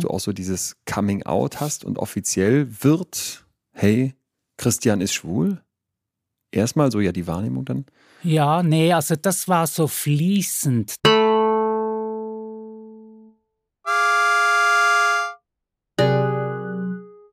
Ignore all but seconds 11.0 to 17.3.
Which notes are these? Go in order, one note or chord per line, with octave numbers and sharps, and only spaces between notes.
A3 B5
G#4 F5 D6
C3 F#3 G4 G#4 A#4 D5 F#6